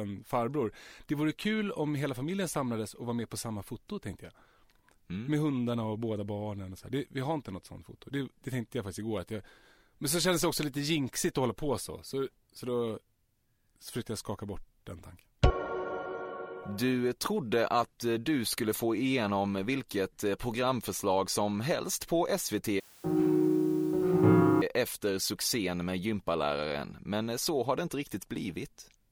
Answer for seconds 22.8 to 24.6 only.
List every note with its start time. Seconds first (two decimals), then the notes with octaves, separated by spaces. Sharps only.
23.04 D#3 F#3
23.93 F#3
24.02 F3
24.13 D#3
24.22 C#3 F3